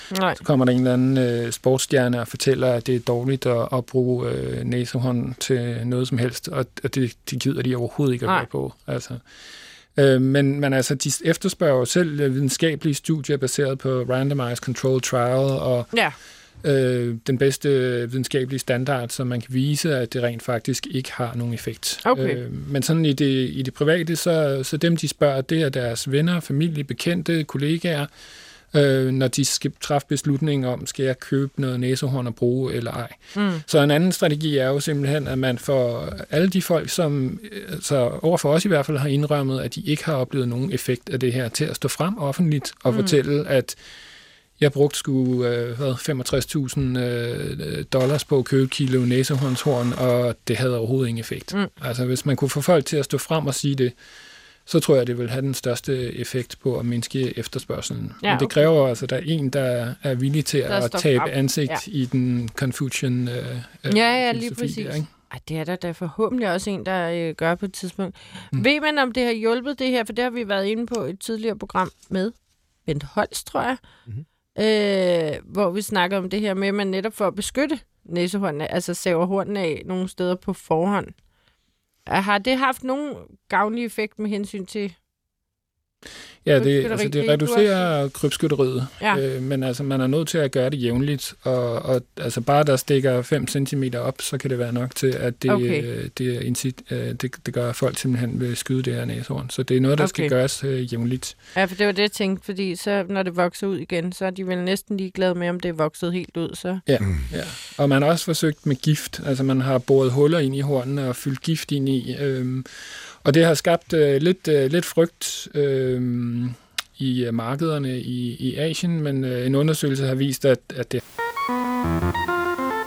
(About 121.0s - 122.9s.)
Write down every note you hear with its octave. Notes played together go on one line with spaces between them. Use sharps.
A#4
C#6
B3
B3
E2
F2
A#5
F4
F4
C4
A4